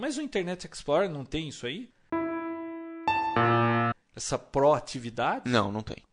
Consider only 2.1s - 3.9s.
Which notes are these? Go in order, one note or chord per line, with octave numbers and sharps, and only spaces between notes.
E4
A5
A#2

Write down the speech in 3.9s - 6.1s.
Essa proatividade? Não, não tem.